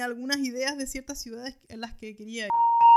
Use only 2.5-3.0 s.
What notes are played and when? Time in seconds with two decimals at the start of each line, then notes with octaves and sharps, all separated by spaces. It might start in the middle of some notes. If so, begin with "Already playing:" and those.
Already playing: A#5
2.81 A#5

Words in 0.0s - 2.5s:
algunas ideas de ciertas ciudades en las que quería